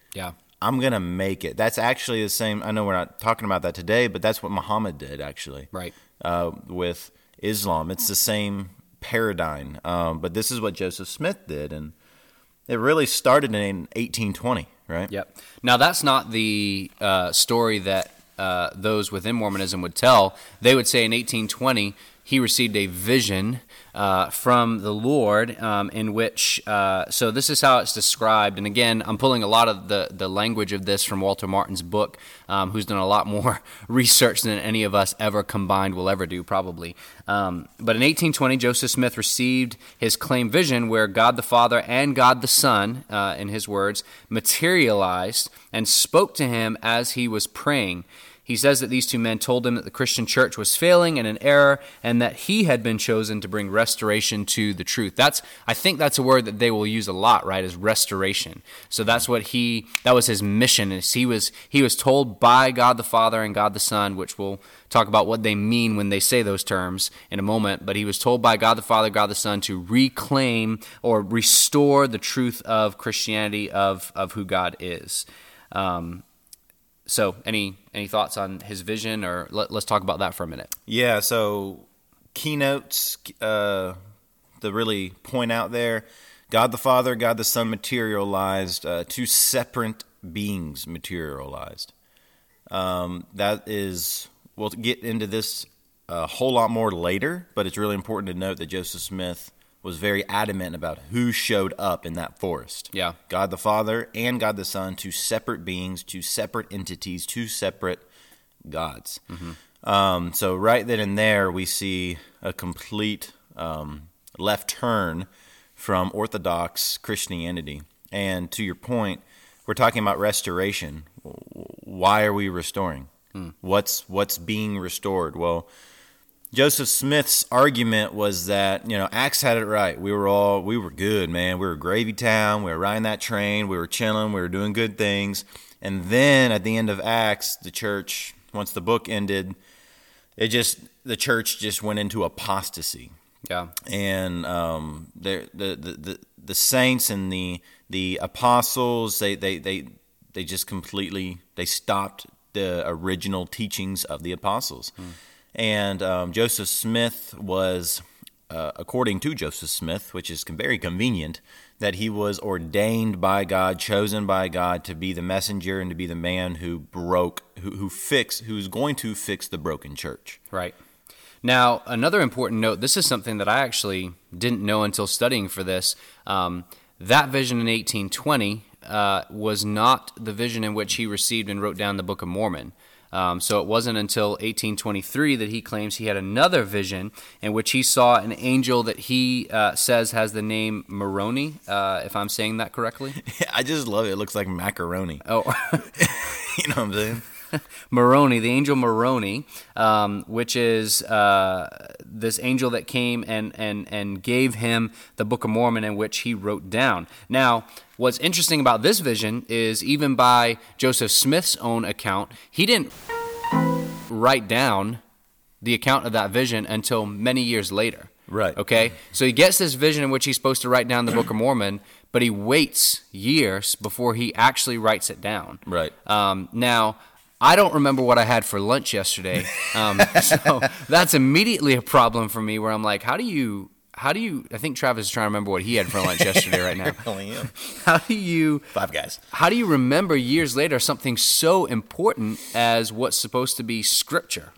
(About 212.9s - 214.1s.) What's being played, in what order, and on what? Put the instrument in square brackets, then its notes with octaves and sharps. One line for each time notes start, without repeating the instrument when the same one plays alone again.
[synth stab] A#4 A#5
A#5
E3 A3 C4 B4 B5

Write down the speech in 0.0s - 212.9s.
Yeah. I'm going to make it. That's actually the same. I know we're not talking about that today, but that's what Muhammad did actually. Right. Uh, with Islam, it's the same paradigm. Um, but this is what Joseph Smith did, and it really started in 1820, right? Yep. Now that's not the uh, story that uh, those within Mormonism would tell, they would say in 1820 he received a vision uh, from the Lord um, in which, uh, so this is how it's described. And again, I'm pulling a lot of the, the language of this from Walter Martin's book, um, who's done a lot more research than any of us ever combined will ever do, probably. Um, but in 1820, Joseph Smith received his claim vision where God the Father and God the Son, uh, in his words, materialized and spoke to him as he was praying. He says that these two men told him that the Christian church was failing and in error and that he had been chosen to bring restoration to the truth. That's I think that's a word that they will use a lot, right? Is restoration. So that's what he that was his mission is he was he was told by God the Father and God the Son, which we'll talk about what they mean when they say those terms in a moment, but he was told by God the Father, God the Son to reclaim or restore the truth of Christianity of of who God is. Um, so, any any thoughts on his vision, or let, us talk about that for a minute? Yeah. So, keynotes uh, to really point out there: God the Father, God the Son materialized, uh, two separate beings materialized. Um, that is, we'll get into this a whole lot more later, but it's really important to note that Joseph Smith was very adamant about who showed up in that forest. Yeah. God the Father and God the Son, two separate beings, two separate entities, two separate gods. Mm-hmm. Um, so, right then and there, we see a complete um, left turn from Orthodox Christianity. And to your point, we're talking about restoration. Why are we restoring? Hmm. What's what's being restored? Well, Joseph Smith's argument was that you know Acts had it right. We were all we were good, man. We were gravy town. We were riding that train. We were chilling. We were doing good things. And then at the end of Acts, the church, once the book ended, it just the church just went into apostasy. Yeah, and um, the, the the the saints and the the apostles they they they they just completely they stopped the original teachings of the apostles. Mm. And um, Joseph Smith was, uh, according to Joseph Smith, which is very convenient, that he was ordained by God, chosen by God to be the messenger and to be the man who broke, who, who fix, who's going to fix the broken church. Right. Now, another important note this is something that I actually didn't know until studying for this. Um, that vision in 1820 uh, was not the vision in which he received and wrote down the Book of Mormon. Um, so it wasn't until 1823 that he claims he had another vision in which he saw an angel that he uh, says has the name Moroni, uh, if I'm saying that correctly. I just love it. It looks like macaroni. Oh, you know what I'm saying? Moroni, the angel Moroni, um, which is uh, this angel that came and, and, and gave him the Book of Mormon, in which he wrote down. Now, what's interesting about this vision is even by Joseph Smith's own account, he didn't